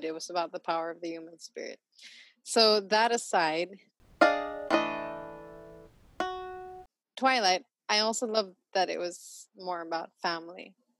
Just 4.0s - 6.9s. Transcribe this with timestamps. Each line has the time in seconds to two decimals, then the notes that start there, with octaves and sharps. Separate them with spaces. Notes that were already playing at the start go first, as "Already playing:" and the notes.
4.21 D4 G#4 D5 D#5 F5
4.70 E3 A3 D4 D#5
6.20 F#4